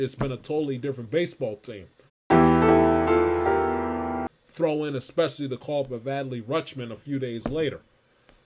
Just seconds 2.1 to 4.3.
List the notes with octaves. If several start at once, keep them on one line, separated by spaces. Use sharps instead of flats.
E2 E3 E4 G4
A4
E4 G4
F4 A4
G4 A#4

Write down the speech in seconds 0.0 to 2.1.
it's been a totally different baseball team.